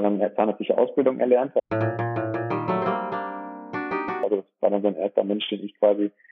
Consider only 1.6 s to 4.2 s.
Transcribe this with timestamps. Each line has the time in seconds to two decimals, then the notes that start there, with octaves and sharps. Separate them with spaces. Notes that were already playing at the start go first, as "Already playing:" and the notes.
1.71 A2
1.81 A#2
1.99 A#2
2.16 A2
2.34 A#2
2.50 D#3 G3
2.68 F#3 A3
2.82 G3 A#3 C4
3.12 A#3 D4
3.73 D4 F#4
3.91 D#4 G4
4.08 D4 F#4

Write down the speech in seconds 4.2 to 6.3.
Also das war dann so ein erster Mensch, den ich quasi